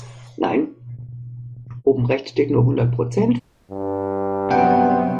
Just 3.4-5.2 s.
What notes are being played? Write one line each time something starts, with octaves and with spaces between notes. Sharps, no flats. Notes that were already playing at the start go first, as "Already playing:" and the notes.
G2
C3 F#3 B3 F#5 G5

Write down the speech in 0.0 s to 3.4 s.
Nein. Oben rechts steht nur 100%,